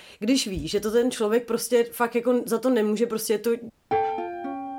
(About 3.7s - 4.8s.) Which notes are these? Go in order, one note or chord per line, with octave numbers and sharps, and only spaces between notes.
A4 G5
F4
C#4